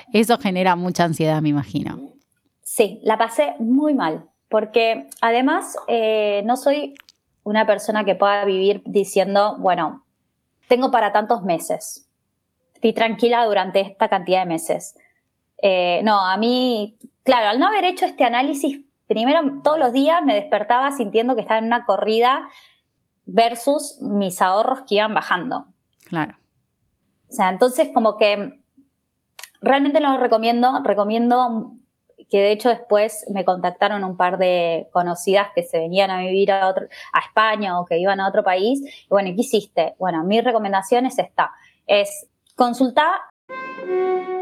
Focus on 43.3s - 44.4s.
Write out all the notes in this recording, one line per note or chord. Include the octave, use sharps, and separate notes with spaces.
C5
F#4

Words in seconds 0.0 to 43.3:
eso genera mucha ansiedad, me imagino. Sí, la pasé muy mal, porque además eh, no soy una persona que pueda vivir diciendo, bueno, tengo para tantos meses, estoy tranquila durante esta cantidad de meses. Eh, no, a mí, claro, al no haber hecho este análisis primero todos los días me despertaba sintiendo que estaba en una corrida versus mis ahorros que iban bajando. Claro. O sea, entonces como que realmente no lo recomiendo, recomiendo que de hecho después me contactaron un par de conocidas que se venían a vivir a, otro, a España o que iban a otro país. Y bueno, ¿qué hiciste? Bueno, mi recomendación es esta, es consultar